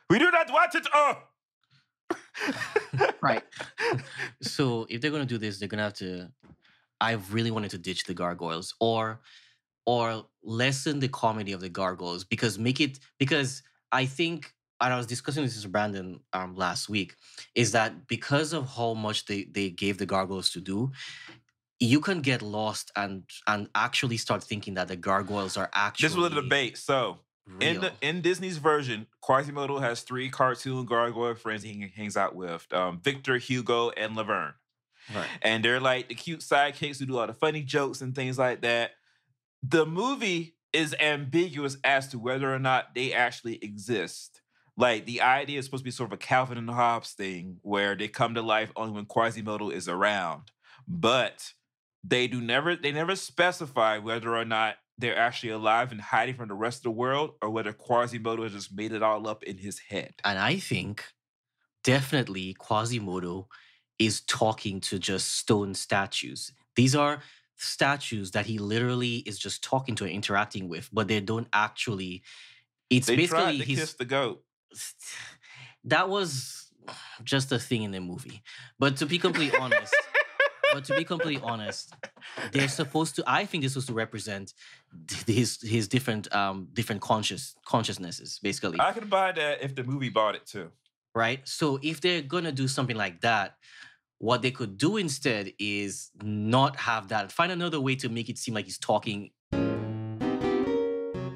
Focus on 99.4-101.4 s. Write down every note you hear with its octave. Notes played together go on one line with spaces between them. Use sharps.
A2 F3 G#3 A#3 C#4
A2
F3 B3 C4 D4 D#4 G4
B3 C4 D#4 F4 G4
C#4 A#4
C3 F#3